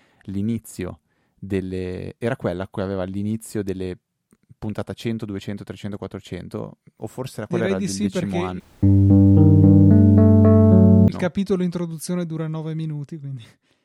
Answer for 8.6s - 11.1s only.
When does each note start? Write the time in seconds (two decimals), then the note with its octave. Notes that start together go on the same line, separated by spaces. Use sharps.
8.83 G2
9.10 G2
9.37 D#3
9.63 G2
9.91 A3
10.17 A3
10.44 A3
10.72 F#3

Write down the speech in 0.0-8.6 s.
l'inizio delle... era quella cui aveva l'inizio delle puntata 100, 200, 300, 400 o forse era quella Direi era di sì perché anno.